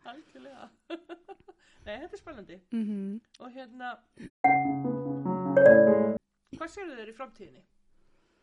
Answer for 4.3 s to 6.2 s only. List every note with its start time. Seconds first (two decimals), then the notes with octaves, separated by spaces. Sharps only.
4.44 C#3 F#5
4.65 C#3
4.84 B3
5.05 C#3
5.25 F#3
5.45 C#3
5.57 C#5
5.66 A2 D5
5.87 G#3